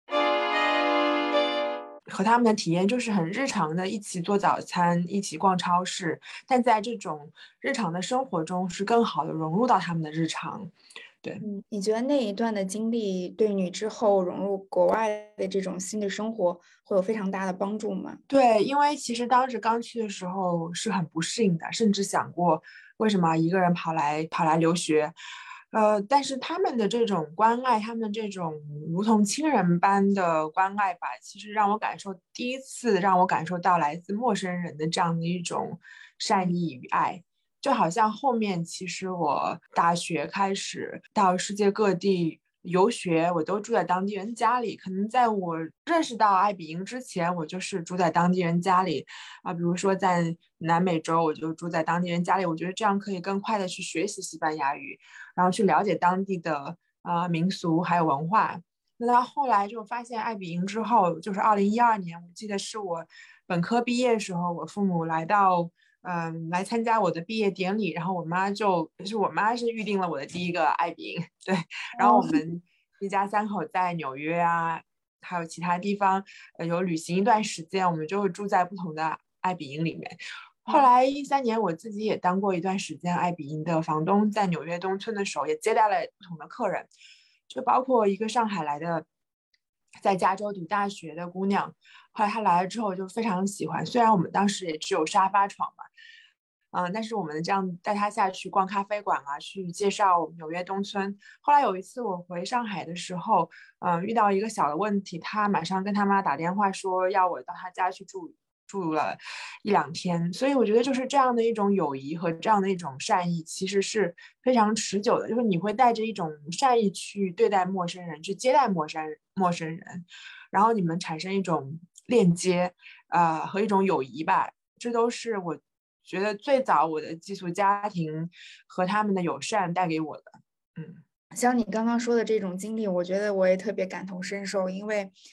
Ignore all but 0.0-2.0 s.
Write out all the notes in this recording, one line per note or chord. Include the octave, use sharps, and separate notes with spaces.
B3 D4 F4 G#4 D5
D#5
D5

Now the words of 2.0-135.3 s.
和他们的体验就是很日常的，一起做早餐，一起逛超市。但在这种日常的生活中，是更好的融入到他们的日常。对，嗯，你觉得那一段的经历对你之后融入国外的这种新的生活会有非常大的帮助吗？对，因为其实当时刚去的时候是很不适应的，甚至想过为什么一个人跑来跑来留学，呃，但是他们的这种关爱，他们这种如同亲人般的关爱吧，其实让我感受第一次让我感受到来自陌生人的这样的一种善意与爱。就好像后面，其实我大学开始到世界各地游学，我都住在当地人家里。可能在我认识到爱比营之前，我就是住在当地人家里啊。比如说在南美洲，我就住在当地人家里。我觉得这样可以更快的去学习西班牙语，然后去了解当地的啊民俗还有文化。那到后来就发现爱比营之后，就是二零一二年，我记得是我本科毕业时候，我父母来到。嗯，来参加我的毕业典礼，然后我妈就，就是我妈是预定了我的第一个爱彼迎， 对，然后我们一家三口在纽约啊，还有其他地方，呃，有旅行一段时间，我们就会住在不同的爱彼迎里面。后来一三年，我自己也当过一段时间爱彼迎的房东，在纽约东村的时候，也接待了不同的客人，就包括一个上海来的。在加州读大学的姑娘，后来她来了之后就非常喜欢。虽然我们当时也只有沙发床嘛，嗯，但是我们这样带她下去逛咖啡馆啊，去介绍纽约东村。后来有一次我回上海的时候，嗯，遇到一个小的问题，她马上跟她妈打电话说要我到她家去住住了一两天。所以我觉得就是这样的一种友谊和这样的一种善意，其实是非常持久的。就是你会带着一种善意去对待陌生人，去接待陌生陌生人，然后你们产生一种链接，呃，和一种友谊吧。这都是我觉得最早我的寄宿家庭和他们的友善带给我的。嗯。像你刚刚说的这种经历，我觉得我也特别感同身受，因为